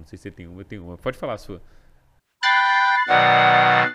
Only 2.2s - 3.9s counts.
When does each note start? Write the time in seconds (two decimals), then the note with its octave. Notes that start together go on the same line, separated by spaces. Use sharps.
2.43 G5 B5 F#6 A6 C7
3.09 B2 D#3 F#3 D5 F#5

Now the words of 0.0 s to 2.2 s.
Não sei se você tem uma, eu tenho uma. Pode falar a sua.